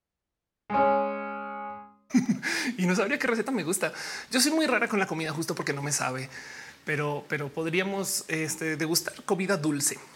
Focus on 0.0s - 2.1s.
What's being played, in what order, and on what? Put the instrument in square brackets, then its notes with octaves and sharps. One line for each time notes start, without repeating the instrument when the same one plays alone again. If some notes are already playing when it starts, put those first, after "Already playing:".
[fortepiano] G#3 C#4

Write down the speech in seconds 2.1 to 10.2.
y no sabría qué receta me gusta. Yo soy muy rara con la comida justo porque no me sabe, pero, pero podríamos este, degustar comida dulce.